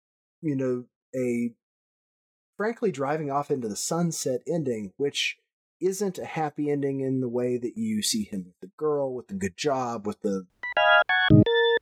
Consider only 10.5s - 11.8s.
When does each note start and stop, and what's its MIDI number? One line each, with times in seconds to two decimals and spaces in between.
10.63 10.72 83
10.77 11.02 75
10.77 11.02 77
10.77 11.02 80
10.77 11.02 83
10.77 11.02 89
10.77 11.02 92
11.09 11.28 78
11.09 11.28 81
11.09 11.28 85
11.09 11.28 92
11.30 11.43 44
11.30 11.43 47
11.30 11.43 50
11.30 11.43 51
11.30 11.43 56
11.30 11.43 63
11.46 11.77 70
11.46 11.77 93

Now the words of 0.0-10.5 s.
you know, a frankly driving off into the sunset ending, which isn't a happy ending in the way that you see him with the girl, with the good job, with the,